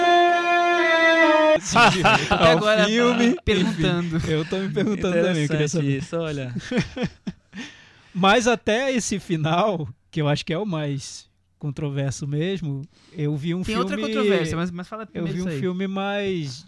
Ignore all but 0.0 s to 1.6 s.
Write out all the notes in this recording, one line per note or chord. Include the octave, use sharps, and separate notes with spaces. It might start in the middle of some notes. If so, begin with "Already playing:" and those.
Already playing: F4
F4
E4
D#4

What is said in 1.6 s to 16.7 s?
assistir Até ao agora, filme. perguntando. Enfim, eu tô me perguntando também, eu queria saber. isso, olha. Mas até esse final, que eu acho que é o mais controverso mesmo, eu vi um Tem filme... outra controvérsia, mas, mas fala Eu vi um aí. filme mais...